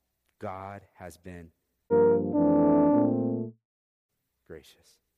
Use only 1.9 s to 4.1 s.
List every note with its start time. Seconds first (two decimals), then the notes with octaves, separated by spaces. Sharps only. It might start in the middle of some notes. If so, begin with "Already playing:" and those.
Already playing: G2 F3 A#3 A#4
2.33 F2 E3 A3 C4 D4
2.88 A#2 A3 C4